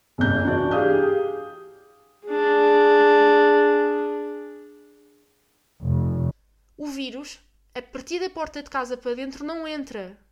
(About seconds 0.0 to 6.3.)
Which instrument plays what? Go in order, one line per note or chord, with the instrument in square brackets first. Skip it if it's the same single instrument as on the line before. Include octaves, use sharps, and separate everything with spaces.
[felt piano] F#1 C2 G6
E3 D4 F#4 D5
G4 G#4 F5 D#6 G6
[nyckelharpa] D4 G#4
[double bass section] F1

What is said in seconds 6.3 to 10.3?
o vírus a partir da porta de casa para dentro não entra.